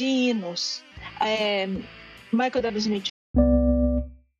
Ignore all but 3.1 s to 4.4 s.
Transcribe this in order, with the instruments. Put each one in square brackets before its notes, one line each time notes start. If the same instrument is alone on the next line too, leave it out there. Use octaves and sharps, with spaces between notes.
[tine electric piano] C2 B3 D5